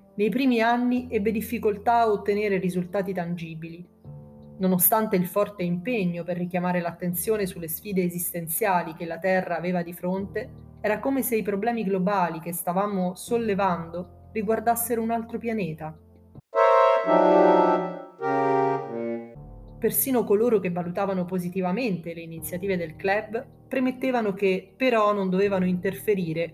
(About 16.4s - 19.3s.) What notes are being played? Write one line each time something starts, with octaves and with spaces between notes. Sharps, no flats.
A#4 C5 C#5 E5
F3 F#3 D4 D#4 G4 E5
C#3 G4 A#4
A#2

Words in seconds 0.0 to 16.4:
nei primi anni ebbe difficoltà a ottenere risultati tangibili Nonostante il forte impegno per richiamare l'attenzione sulle sfide esistenziali che la Terra aveva di fronte, era come se i problemi globali che stavamo sollevando riguardassero un altro pianeta.